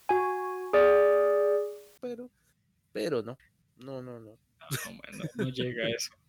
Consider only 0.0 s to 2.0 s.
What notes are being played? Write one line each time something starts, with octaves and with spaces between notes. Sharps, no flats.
F#4 G#5
G#4 D5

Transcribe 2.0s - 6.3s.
pero, pero no, no, no, no. No, bueno, no llega a eso.